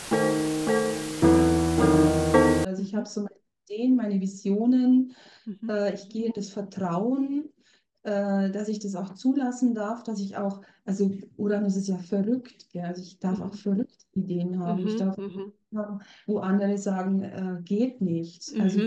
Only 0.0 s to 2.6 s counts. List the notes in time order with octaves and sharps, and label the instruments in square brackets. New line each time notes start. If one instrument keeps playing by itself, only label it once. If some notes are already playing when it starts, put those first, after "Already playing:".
[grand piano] D#3 [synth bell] A3 D#4 A4 C5
[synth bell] A3 D#4 A4 C5
[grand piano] E2 E3 [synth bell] F#3 C4 E4 A4
[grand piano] D#3 [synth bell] F#3 C4 E4 A4
[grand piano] D#3
D#3
[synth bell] B3 D#4 A4 C5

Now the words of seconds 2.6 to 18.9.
Also ich Mhm. habe so Ideen, meine Visionen. Mhm. Äh, ich gehe in das Vertrauen, äh, dass ich das auch zulassen darf, dass ich auch, also Uranus ist ja verrückt, gell? Also ich darf auch Mhm. verrückte Ideen haben. Ich Mhm. darf Mhm. haben, wo andere sagen, äh, geht nicht. Also Mhm.